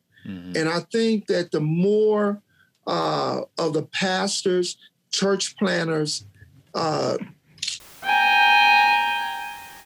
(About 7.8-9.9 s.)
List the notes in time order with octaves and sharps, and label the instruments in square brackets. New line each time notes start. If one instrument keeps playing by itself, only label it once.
[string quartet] G5 G#5 A#5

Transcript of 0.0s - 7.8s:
Mm-hmm. And I think that the more uh, of the pastors, church planners uh,